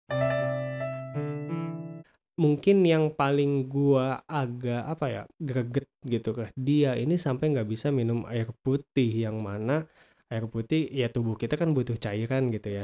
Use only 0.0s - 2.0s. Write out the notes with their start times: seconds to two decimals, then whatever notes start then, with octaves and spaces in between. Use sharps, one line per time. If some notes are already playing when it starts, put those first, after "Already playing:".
0.10 C3 D5
0.21 E5
0.30 D5
0.80 E5
1.15 D3
1.49 E3